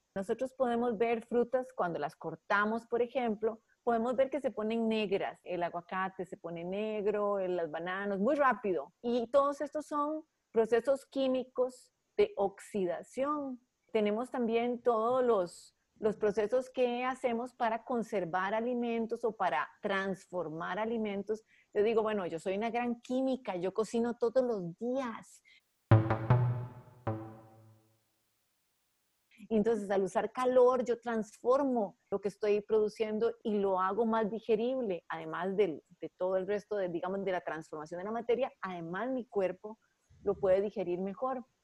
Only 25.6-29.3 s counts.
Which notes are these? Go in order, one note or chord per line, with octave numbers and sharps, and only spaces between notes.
A2
A2
B2
A2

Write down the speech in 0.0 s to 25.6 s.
nosotros podemos ver frutas cuando las cortamos, por ejemplo, podemos ver que se ponen negras. El aguacate se pone negro, las bananas, muy rápido. Y todos estos son procesos químicos de oxidación. Tenemos también todos los los procesos que hacemos para conservar alimentos o para transformar alimentos. Yo digo, bueno, yo soy una gran química, yo cocino todos los días.